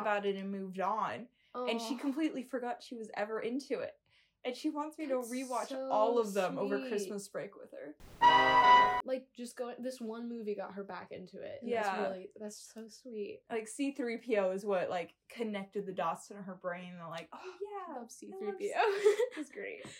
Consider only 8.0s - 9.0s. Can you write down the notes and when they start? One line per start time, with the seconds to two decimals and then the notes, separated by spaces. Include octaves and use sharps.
8.22 C3 D#3 B5
8.62 F#2 C3 G#3 F#5 B5